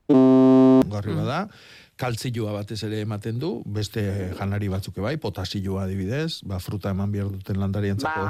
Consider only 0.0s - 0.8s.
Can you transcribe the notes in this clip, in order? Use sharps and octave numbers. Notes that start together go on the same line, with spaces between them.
D3
C3